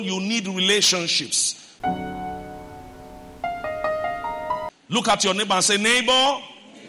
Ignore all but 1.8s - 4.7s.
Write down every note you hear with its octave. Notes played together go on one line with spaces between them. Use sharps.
F2 D3 F#3 F#5
F5
D#5
D#5
F5
A#5
B5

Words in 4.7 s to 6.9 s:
Look at your neighbor and say, neighbor.